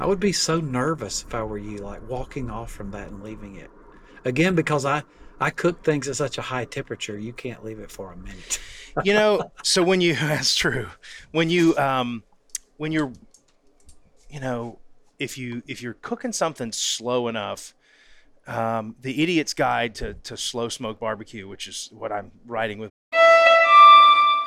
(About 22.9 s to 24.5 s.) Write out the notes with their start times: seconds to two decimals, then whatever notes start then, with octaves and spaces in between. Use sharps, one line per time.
23.15 E5
23.67 D6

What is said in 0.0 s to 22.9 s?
I would be so nervous if i were you like walking off from that and leaving it. Again because i i cook things at such a high temperature you can't leave it for a minute you know so when you that's true when you um when you're you know if you if you're cooking something slow enough um, the idiot's guide to, to slow smoke barbecue, which is what I'm writing with